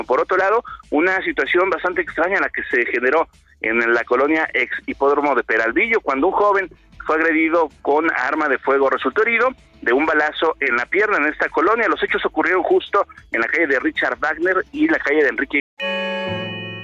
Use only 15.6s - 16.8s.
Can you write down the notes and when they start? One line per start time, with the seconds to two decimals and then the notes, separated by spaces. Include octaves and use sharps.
15.80 G3 F#4 A4 C#5 A#6 D#7 F#7
16.26 A2 F3 F#3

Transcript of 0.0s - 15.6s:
Por otro lado, una situación bastante extraña la que se generó en la colonia ex hipódromo de Peralvillo, cuando un joven fue agredido con arma de fuego, resultó herido de un balazo en la pierna en esta colonia. Los hechos ocurrieron justo en la calle de Richard Wagner y la calle de Enrique